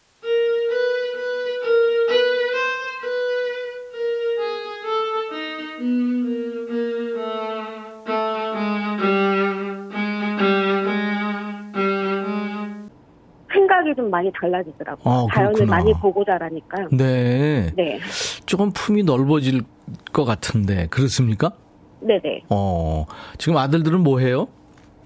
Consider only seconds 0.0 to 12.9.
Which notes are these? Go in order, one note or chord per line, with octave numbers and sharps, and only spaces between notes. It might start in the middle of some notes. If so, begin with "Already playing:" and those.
A#4
B4
B4
A#4
B4
C5
B4
A#4
G#4
A4
D#4
B3
A#3
A#3
A3
A3
G#3
G3
G#3
G3
G#3
G3
G#3